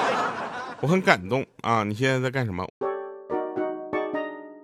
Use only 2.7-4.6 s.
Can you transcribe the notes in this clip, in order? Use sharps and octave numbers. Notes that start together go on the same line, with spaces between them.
G4 A4 C#5 D5
D#4 F#4 A#4 D5
D#4 F#4 F#5
D#4 F#4 G#4 D5 A5 C#6
D4 D#5 A#5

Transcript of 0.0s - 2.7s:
我很感动啊！你现在在干什么？